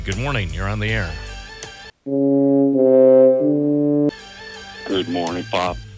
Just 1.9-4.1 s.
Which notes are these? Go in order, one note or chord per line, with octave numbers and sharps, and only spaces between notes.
C#3
C3
D3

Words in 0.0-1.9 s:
Good morning. You're on the air.